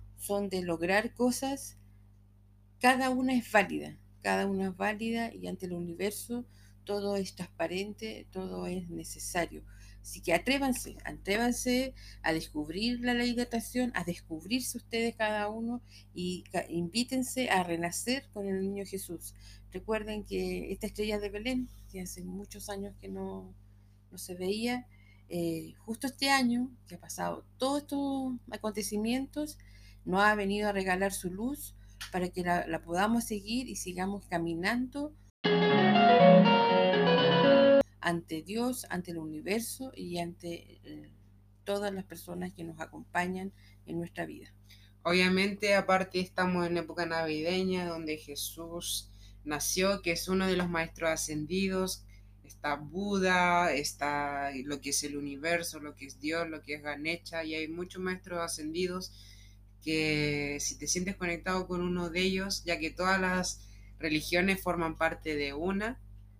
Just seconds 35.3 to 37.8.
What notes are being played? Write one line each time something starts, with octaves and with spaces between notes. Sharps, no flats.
F2 G#4
G#4
C#3 G#3
F#4
A#2 F5
B4
F3 G#3 C#5
B2 A#4
F#3
F2 G#4
B4
C#3 F3 B4
B4
A#2 C#4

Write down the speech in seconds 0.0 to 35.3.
son de lograr cosas, cada una es válida, cada una es válida y ante el universo todo es transparente, todo es necesario. Así que atrévanse, atrévanse a descubrir la ley de atracción, a descubrirse ustedes cada uno y invítense a renacer con el niño Jesús. Recuerden que esta estrella de Belén, que hace muchos años que no, se veía, eh, justo este año, que ha pasado todos estos acontecimientos, nos ha venido a regalar su luz para que la, podamos seguir y sigamos caminando